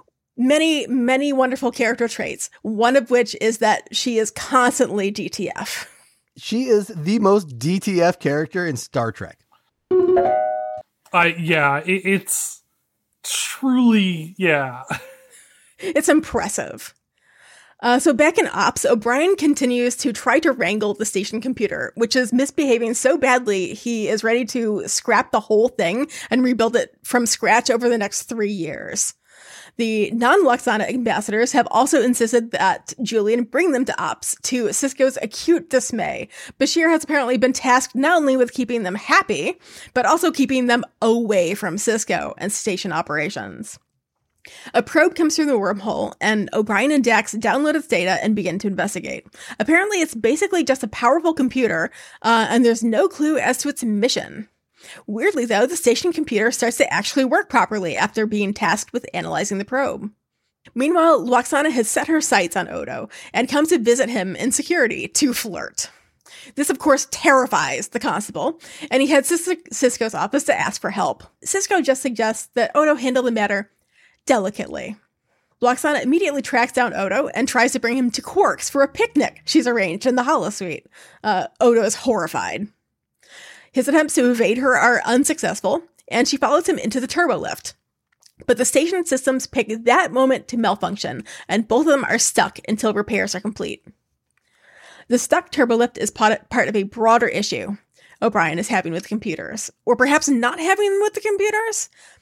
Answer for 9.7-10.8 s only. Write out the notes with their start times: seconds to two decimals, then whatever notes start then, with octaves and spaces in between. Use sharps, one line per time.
9.91 F#4
9.99 F4
10.08 F#4
10.16 C#5 F5
10.25 D#5 F#5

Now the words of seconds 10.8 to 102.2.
I yeah, it, it's truly yeah. It's impressive. Uh, so back in ops, O'Brien continues to try to wrangle the station computer, which is misbehaving so badly he is ready to scrap the whole thing and rebuild it from scratch over the next three years. The non-Lwaxana ambassadors have also insisted that Julian bring them to ops to Sisko's acute dismay. Bashir has apparently been tasked not only with keeping them happy, but also keeping them away from Sisko and station operations. A probe comes through the wormhole, and O'Brien and Dax download its data and begin to investigate. Apparently, it's basically just a powerful computer, uh, and there's no clue as to its mission. Weirdly, though, the station computer starts to actually work properly after being tasked with analyzing the probe. Meanwhile, Lwaxana has set her sights on Odo and comes to visit him in security to flirt. This, of course, terrifies the constable, and he heads to Sisko's office to ask for help. Sisko just suggests that Odo handle the matter delicately. Lwaxana immediately tracks down Odo and tries to bring him to Quark's for a picnic she's arranged in the holosuite. Uh, Odo is horrified. His attempts to evade her are unsuccessful, and she follows him into the turbo lift. But the station systems pick that moment to malfunction, and both of them are stuck until repairs are complete. The stuck turbolift is part of a broader issue O'Brien is having with computers, or perhaps not having with the computers.